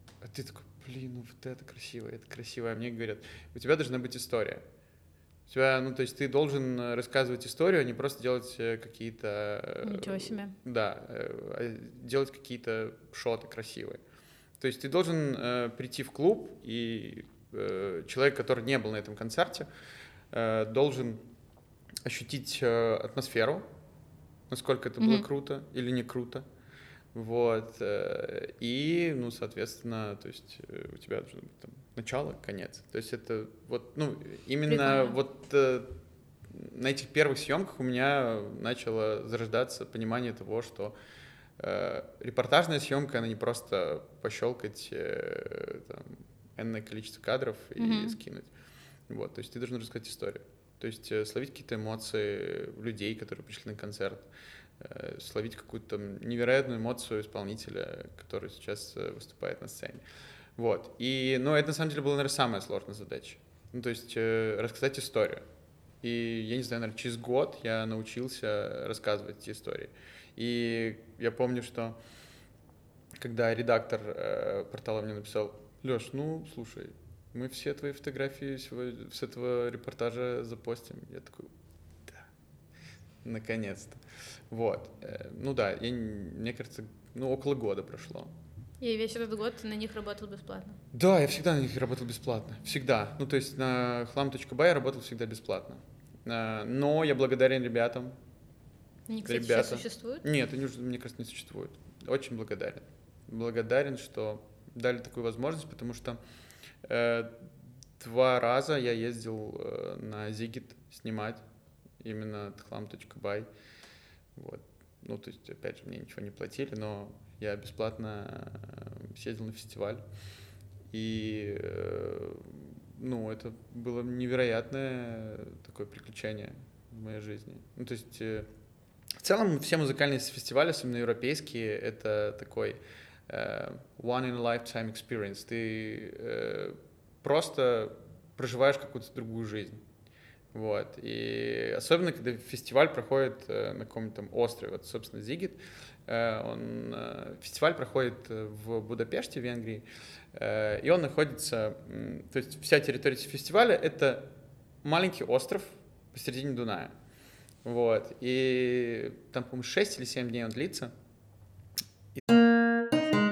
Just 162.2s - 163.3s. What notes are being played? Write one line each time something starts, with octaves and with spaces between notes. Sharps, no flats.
A#3
D#4
G#3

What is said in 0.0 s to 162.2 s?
А ты такой, блин, ну вот это красиво, это красиво. А мне говорят, у тебя должна быть история. У тебя, ну, то есть ты должен э, рассказывать историю, а не просто делать э, какие-то... Э, Ничего себе. Да, а делать какие-то шоты красивые. То есть ты должен э, прийти в клуб, и э, человек, который не был на этом концерте, э, должен ощутить э, атмосферу, насколько это mm-hmm. было круто или не круто. Вот. Э, и, ну, соответственно, то есть э, у тебя должно быть там начало, конец. То есть это вот, ну, именно Прикольно. вот э, на этих первых съемках у меня начало зарождаться понимание того, что э, репортажная съемка, она не просто пощелкать э, там, энное количество кадров и mm-hmm. скинуть. Вот, то есть ты должен рассказать историю. То есть словить какие-то эмоции людей, которые пришли на концерт. Э, словить какую-то невероятную эмоцию исполнителя, который сейчас э, выступает на сцене. Вот. И, ну, это на самом деле была, наверное, самая сложная задача. Ну, то есть э, рассказать историю. И, я не знаю, наверное, через год я научился рассказывать эти истории. И я помню, что когда редактор э, портала мне написал, Леш, ну, слушай, мы все твои фотографии с этого репортажа запостим. Я такой, наконец-то. Вот. Э, ну да, я, мне кажется, ну около года прошло. И весь этот год ты на них работал бесплатно? Да, я всегда на них работал бесплатно. Всегда. Ну, то есть на хлам.бай я работал всегда бесплатно. Э, но я благодарен ребятам. Они, кстати, Ребята. сейчас существуют? Нет, они уже, мне кажется, не существуют. очень благодарен. Благодарен, что дали такую возможность, потому что э, два раза я ездил э, на Зигит снимать именно тхлам.бай. Вот. Ну, то есть, опять же, мне ничего не платили, но я бесплатно э, съездил на фестиваль. И, э, ну, это было невероятное такое приключение в моей жизни. Ну, то есть, э, в целом, все музыкальные фестивали, особенно европейские, это такой one in a lifetime experience. Ты просто проживаешь какую-то другую жизнь. Вот. И особенно, когда фестиваль проходит э, на каком-то там острове, вот, собственно, Зигит, э, он, э, фестиваль проходит в Будапеште, в Венгрии, и он находится, то есть вся территория фестиваля— это маленький остров посередине Дуная. Вот. И там, по-моему, 6 или 7 дней он длится, и